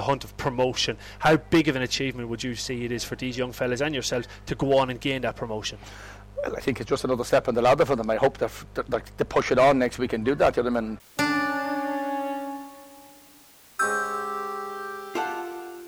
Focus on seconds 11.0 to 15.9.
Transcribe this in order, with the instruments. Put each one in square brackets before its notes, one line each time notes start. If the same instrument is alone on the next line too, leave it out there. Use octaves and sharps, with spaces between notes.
[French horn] C#4 [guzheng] D4
[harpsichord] G#2 C#4 D#6 [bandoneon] G4 [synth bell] E6 G6
[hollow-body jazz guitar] F4 A4 F#5 [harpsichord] D5